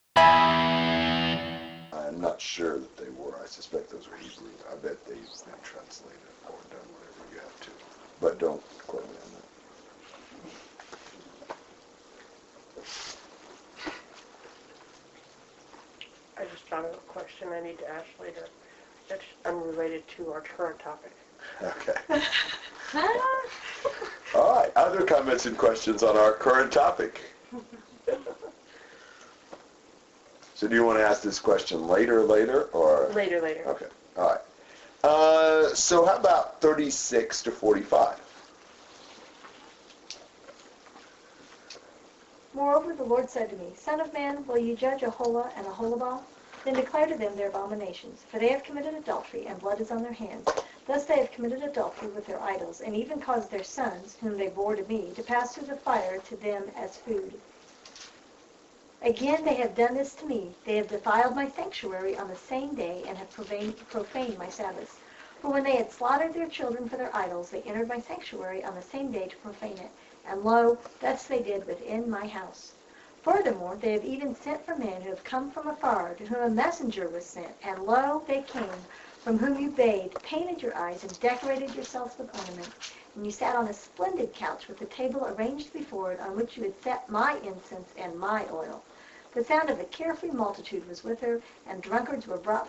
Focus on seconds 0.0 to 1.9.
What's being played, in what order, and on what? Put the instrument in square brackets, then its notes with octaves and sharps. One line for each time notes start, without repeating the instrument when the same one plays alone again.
[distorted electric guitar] E2 [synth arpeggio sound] E5 G#5 B5